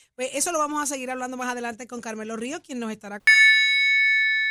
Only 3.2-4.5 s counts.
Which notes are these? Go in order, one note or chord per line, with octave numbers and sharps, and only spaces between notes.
A6 C#7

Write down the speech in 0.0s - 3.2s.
Pues eso lo vamos a seguir hablando más adelante con Carmelo Ríos, quien nos estará